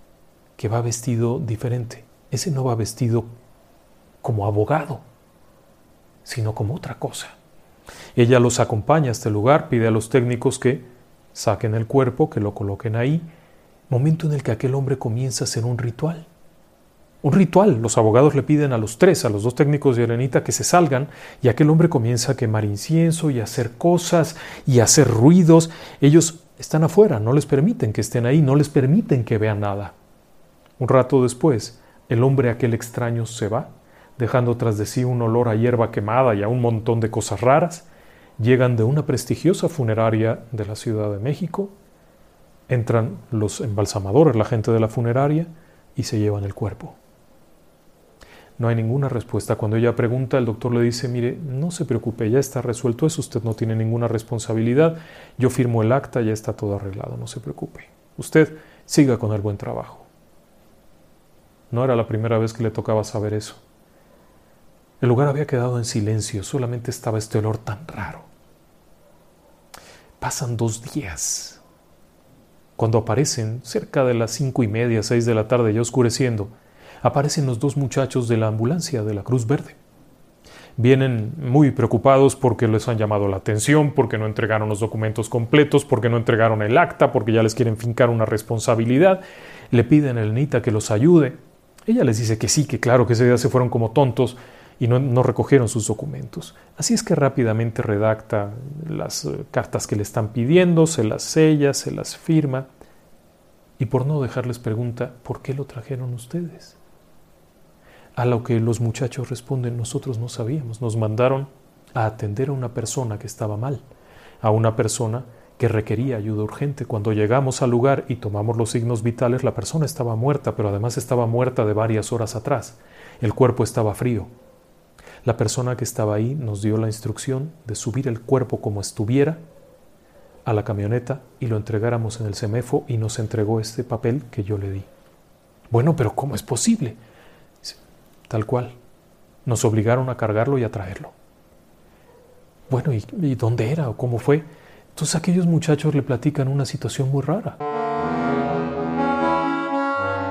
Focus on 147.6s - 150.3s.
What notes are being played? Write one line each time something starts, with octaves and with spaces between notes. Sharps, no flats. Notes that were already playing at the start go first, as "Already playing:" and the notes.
Already playing: D3
A#3
E2
C#3
E2
E2
C#4
E4
C#4
C#4
G2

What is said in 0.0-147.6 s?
que va vestido diferente. Ese no va vestido como abogado, sino como otra cosa. Ella los acompaña a este lugar, pide a los técnicos que saquen el cuerpo, que lo coloquen ahí, momento en el que aquel hombre comienza a hacer un ritual. Un ritual. Los abogados le piden a los tres, a los dos técnicos de Elenita, que se salgan y aquel hombre comienza a quemar incienso y a hacer cosas y a hacer ruidos. Ellos están afuera, no les permiten que estén ahí, no les permiten que vean nada. Un rato después, el hombre aquel extraño se va dejando tras de sí un olor a hierba quemada y a un montón de cosas raras, llegan de una prestigiosa funeraria de la Ciudad de México, entran los embalsamadores, la gente de la funeraria, y se llevan el cuerpo. No hay ninguna respuesta. Cuando ella pregunta, el doctor le dice, mire, no se preocupe, ya está resuelto eso, usted no tiene ninguna responsabilidad, yo firmo el acta, ya está todo arreglado, no se preocupe. Usted siga con el buen trabajo. No era la primera vez que le tocaba saber eso. El lugar había quedado en silencio, solamente estaba este olor tan raro. Pasan dos días. Cuando aparecen, cerca de las cinco y media, seis de la tarde, ya oscureciendo, aparecen los dos muchachos de la ambulancia de la Cruz Verde. Vienen muy preocupados porque les han llamado la atención, porque no entregaron los documentos completos, porque no entregaron el acta, porque ya les quieren fincar una responsabilidad. Le piden a Elnita que los ayude. Ella les dice que sí, que claro, que ese día se fueron como tontos, y no, recogieron sus documentos. Así es que rápidamente redacta las eh, cartas que le están pidiendo, se las sella, se las firma y por no dejarles pregunta, ¿por qué lo trajeron ustedes? A lo que los muchachos responden, nosotros no sabíamos, nos mandaron a atender a una persona que estaba mal, a una persona que requería ayuda urgente. Cuando llegamos al lugar y tomamos los signos vitales, la persona estaba muerta, pero además estaba muerta de varias horas atrás. El cuerpo estaba frío, la persona que estaba ahí nos dio la instrucción de subir el cuerpo como estuviera a la camioneta y lo entregáramos en el CEMEFO y nos entregó este papel que yo le di. Bueno, pero ¿cómo es posible? Tal cual. Nos obligaron a cargarlo y a traerlo. Bueno, ¿y, ¿y, dónde era o cómo fue? Entonces aquellos muchachos le platican una situación muy rara.